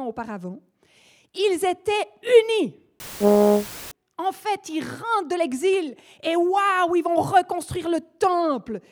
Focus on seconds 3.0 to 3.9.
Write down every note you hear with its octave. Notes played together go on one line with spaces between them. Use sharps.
G#3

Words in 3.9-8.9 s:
En fait, ils rentrent de l'exil et waouh, ils vont reconstruire le temple.